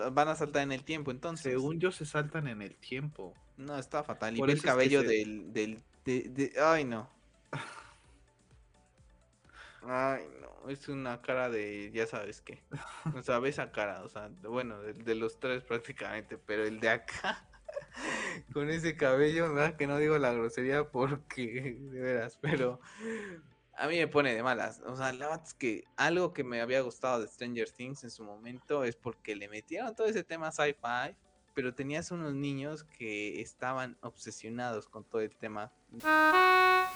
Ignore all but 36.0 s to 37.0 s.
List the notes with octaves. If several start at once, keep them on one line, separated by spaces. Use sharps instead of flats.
D#4
F#4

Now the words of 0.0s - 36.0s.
van a saltar en el tiempo entonces. Según yo se saltan en el tiempo. No, está fatal. Y ve el cabello del... del de, ay, no. Ay, no, es una cara de, ya sabes qué. O sea, ves esa cara, o sea, bueno, de, de los tres prácticamente, pero el de acá, con ese cabello, ¿verdad? Que no digo la grosería porque, de veras, pero a mí me pone de malas. O sea, la verdad es que algo que me había gustado de Stranger Things en su momento es porque le metieron todo ese tema sci-fi, pero tenías unos niños que estaban obsesionados con todo el tema